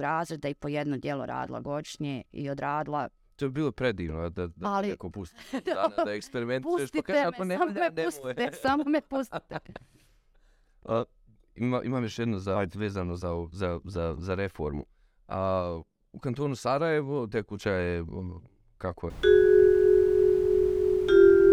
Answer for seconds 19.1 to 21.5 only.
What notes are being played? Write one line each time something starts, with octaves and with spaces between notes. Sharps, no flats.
F#4 G#4
F4 G4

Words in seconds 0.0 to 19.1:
razreda i po jedno dijelo radila godišnje i odradila to je bilo predivno da, da Ali- neko pusti dana, da eksperimentuješ, pa Pustite kaže, me, ako ne samo valja, me nemoj. pustite, samo me pustite. Ima, imam još jedno za, vezano za, ovu- za, za, za reformu. A, u kantonu Sarajevo tekuća je, ono, kako